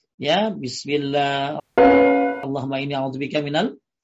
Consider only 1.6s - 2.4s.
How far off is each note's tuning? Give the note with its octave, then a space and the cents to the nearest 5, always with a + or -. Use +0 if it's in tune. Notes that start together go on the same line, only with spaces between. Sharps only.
C#4 +0 B4 +0 F5 +25